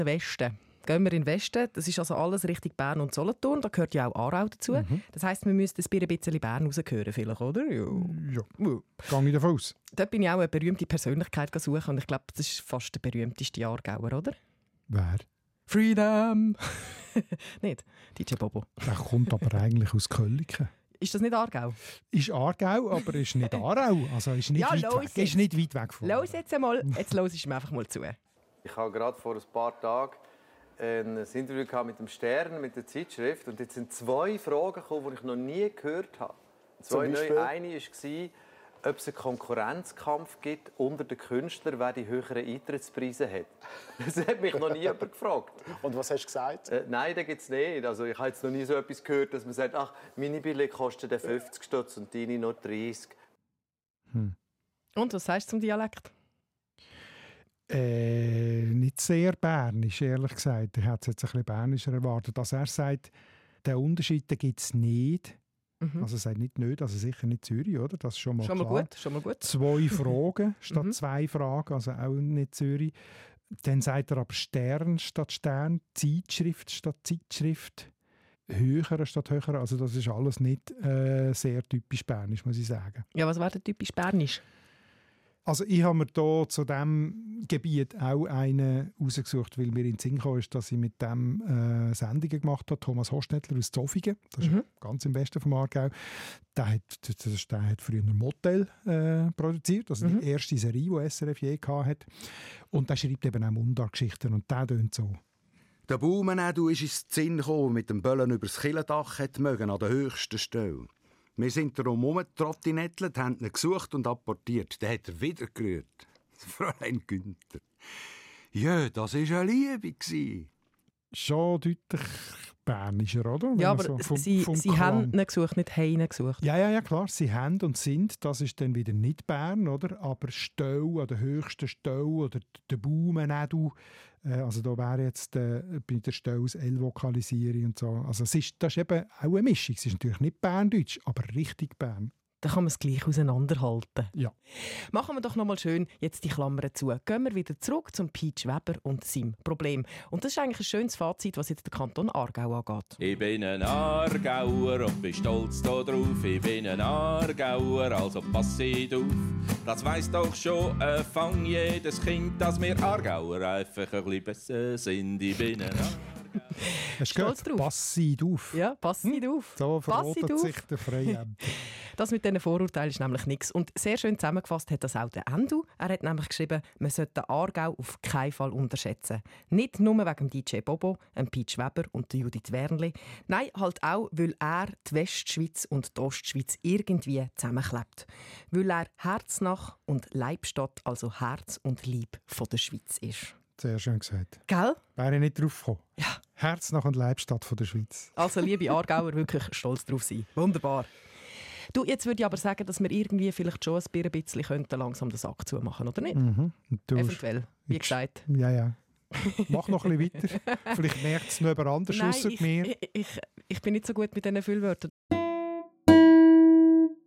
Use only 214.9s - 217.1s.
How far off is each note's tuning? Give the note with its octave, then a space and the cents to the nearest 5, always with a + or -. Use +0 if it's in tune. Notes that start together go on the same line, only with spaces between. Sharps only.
E4 +40
E4 -30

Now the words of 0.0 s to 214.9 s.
der Westen. Gehen wir in den Westen, das ist also alles Richtung Bern und Solothurn, da gehört ja auch Aarau dazu. Das heisst, wir müssten ein bisschen Bern rausgehören vielleicht, oder? Ja. Ja, Ja. gehe ich davon aus. Dort bin ich auch eine berühmte Persönlichkeit suchen und ich glaube, das ist fast der berühmteste Aargauer, oder? Wer? Freedom! nicht? DJ Bobo. Der kommt aber eigentlich aus Kölliken. Ist das nicht Aargau? Ist Aargau, aber ist nicht Aarau. Also ist nicht, Ja, weit, weg. jetzt. ist nicht weit weg von Los jetzt einmal, jetzt los ich mir einfach mal zu. Ich habe gerade vor ein paar Tagen ein Interview gehabt mit dem Stern, mit der Zeitschrift. Und jetzt sind zwei Fragen gekommen, die ich noch nie gehört habe. Zwei neue. Eine war, ob es einen Konkurrenzkampf gibt unter den Künstlern, wer die höheren Eintrittspreise hat. Das hat mich noch nie jemand gefragt. Und was hast du gesagt? Äh, nein, das gibt es nicht. Also ich habe jetzt noch nie so etwas gehört, dass man sagt, ach, meine Billette kostet 50 Stutz und deine nur 30. Und was sagst du zum Dialekt? Äh, nicht sehr bernisch, ehrlich gesagt. Ich hätte es jetzt ein bisschen bernischer erwartet. Dass er sagt, den Unterschied gibt es nicht. Also er sagt nicht nicht, also sicher nicht Zürich, oder? Das ist schon mal Schon mal klar. gut, schon mal gut. Zwei Fragen statt Mhm. zwei Fragen, also auch nicht Zürich. Dann sagt er aber Stern statt Stern, Zeitschrift statt Zeitschrift, höher statt höher. Also das ist alles nicht äh, sehr typisch bernisch, muss ich sagen. Ja, was wäre denn typisch bernisch? Also ich habe mir da zu diesem Gebiet auch einen rausgesucht, weil mir in den Sinn gekommen ist, dass ich mit dem äh, Sendungen gemacht habe. Thomas Hostnettler aus Zofingen, das ist Mhm. ganz im Westen vom Aargau. Der hat, das ist, der hat früher ein Motel äh, produziert, also Mhm. die erste Serie, die SRF je hatte. Und der schreibt eben auch Mundartgeschichten und der tönt so. Der Baumenädu ist ins Zinn gekommen, mit dem Böllen übers Killendach hat mögen, an der höchsten Stelle. Wir sind darum herumgetrottinettelt, haben ihn gesucht und apportiert. Dann hat er wieder gerührt. Fräulein Günther. Ja, das war eine Liebe. Schon deutlich bernischer, oder? Wenn Ja, aber so vom- sie, vom sie haben ihn gesucht, nicht haben gesucht. Ja, ja, ja, klar. Sie haben und sind, das ist dann wieder nicht Bern, oder? Aber Stau an der höchsten Stau oder der Baumenedu, äh, also da wäre jetzt äh, bei der Stau das L-Vokalisierung und so. Also es ist, das ist eben auch eine Mischung. Es ist natürlich nicht Berndeutsch, aber richtig Bern. Dann kann man es gleich auseinanderhalten. Ja. Machen wir doch noch mal schön jetzt die Klammern zu. Gehen wir wieder zurück zum Peach Weber und seinem Problem. Und das ist eigentlich ein schönes Fazit, was jetzt der Kanton Aargau angeht. Ich bin ein Aargauer und bin stolz da drauf. Ich bin ein Aargauer, also passet auf. Das weiss doch schon, äh, fang jedes Kind, dass wir Aargauer einfach ein bisschen besser sind. Ich bin ein Aargauer. Hast du gehört? drauf. Pass nicht auf. Ja, pass nicht auf. So verrotet sich der Freie. Das mit diesen Vorurteilen ist nämlich nichts. Und sehr schön zusammengefasst hat das auch der Endu. Er hat nämlich geschrieben, man sollte den Aargau auf keinen Fall unterschätzen. Nicht nur wegen DJ Bobo, dem Peach Weber und Judith Wernli. Nein, halt auch, weil er die Westschweiz und die Ostschweiz irgendwie zusammenklebt. Weil er Herznach und Leibstadt, also Herz und Lieb von der Schweiz ist. Sehr schön gesagt. Gell? Wäre ich nicht drauf gekommen. Ja. Herz nach und Leibstadt von der Schweiz. Also, liebe Aargauer, wirklich stolz drauf sein. Wunderbar. Du, jetzt würde ich aber sagen, dass wir irgendwie vielleicht schon ein bisschen langsam den Sack zumachen, oder nicht? Mhm. Eventuell, wie gesagt. Ja, ja. Mach noch ein bisschen weiter. Vielleicht merkt es noch jemand anders außer mir. Ich, ich, ich bin nicht so gut mit diesen Füllwörtern.